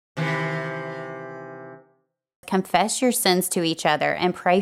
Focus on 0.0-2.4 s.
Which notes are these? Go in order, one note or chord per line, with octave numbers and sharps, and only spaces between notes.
C3 D#3 E3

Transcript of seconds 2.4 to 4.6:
"Confess your sins to each other and pray